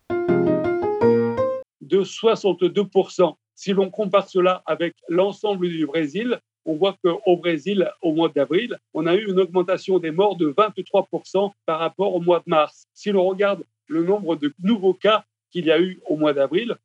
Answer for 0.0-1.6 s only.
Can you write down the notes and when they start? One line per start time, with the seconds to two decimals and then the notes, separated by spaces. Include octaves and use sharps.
0.10 F4
0.28 C3 F3 G#3 F4
0.46 D#4
0.64 F4
0.82 G#4
1.01 A#2 A#3 A#4
1.37 C5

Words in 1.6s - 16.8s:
de 62%. Si l'on compare cela avec l'ensemble du Brésil, on voit qu'au Brésil, au mois d'avril, on a eu une augmentation des morts de 23% par rapport au mois de mars. Si l'on regarde le nombre de nouveaux cas qu'il y a eu au mois d'avril,